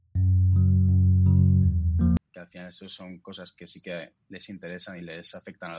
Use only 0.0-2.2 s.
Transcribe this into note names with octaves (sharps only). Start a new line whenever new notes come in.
F#2
C#3 F#3
F#2
C#3 F#3
E2
F3 A#3